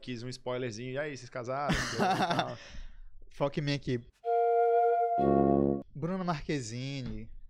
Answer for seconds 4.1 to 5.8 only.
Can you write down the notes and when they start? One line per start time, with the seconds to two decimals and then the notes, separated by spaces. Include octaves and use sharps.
4.25 A#4 F5
5.19 C#2 F#4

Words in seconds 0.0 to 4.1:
quis um spoilerzinho. E aí, vocês casaram? Foque em mim aqui.